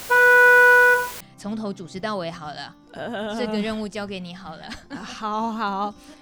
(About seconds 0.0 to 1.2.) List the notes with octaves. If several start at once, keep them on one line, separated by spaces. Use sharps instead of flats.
B4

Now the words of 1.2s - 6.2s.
从头主持到尾好了，呃、 这个任务交给你好了。好好。